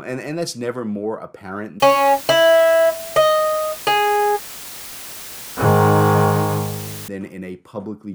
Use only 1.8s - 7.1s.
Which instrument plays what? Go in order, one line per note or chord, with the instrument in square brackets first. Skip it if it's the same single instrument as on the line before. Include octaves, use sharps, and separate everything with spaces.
[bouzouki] C#4
E4
D#5
G#4
[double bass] G#2 D#3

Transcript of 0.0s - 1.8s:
and, and that's never more apparent